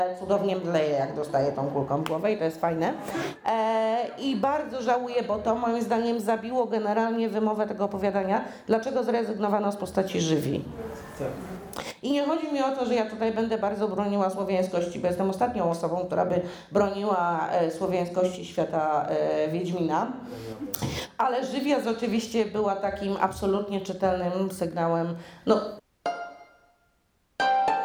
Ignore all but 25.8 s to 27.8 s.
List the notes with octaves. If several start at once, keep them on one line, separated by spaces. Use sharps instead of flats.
F5
G3 C4 G5
A5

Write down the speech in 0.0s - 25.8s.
cudownie mdleje, jak dostaje tą kulką w głowę i to jest fajne. E, I bardzo żałuję, bo to moim zdaniem zabiło generalnie wymowę tego opowiadania, dlaczego zrezygnowano z postaci żywi. I nie chodzi mi o to, że ja tutaj będę bardzo broniła słowiańskości, bo jestem ostatnią osobą, która by broniła e, słowiańskości świata e, Wiedźmina. Ale Żywiaz oczywiście była takim absolutnie czytelnym sygnałem. No,